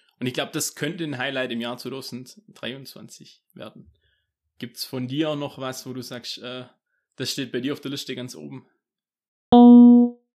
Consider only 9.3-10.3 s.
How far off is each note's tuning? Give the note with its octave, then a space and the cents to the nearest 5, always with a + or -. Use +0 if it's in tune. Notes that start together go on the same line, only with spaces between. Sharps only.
B3 -40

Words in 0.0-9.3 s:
Und ich glaube, das könnte ein Highlight im Jahr 2023 werden. Gibt's von dir noch was, wo du sagst, äh, das steht bei dir auf der Liste ganz oben?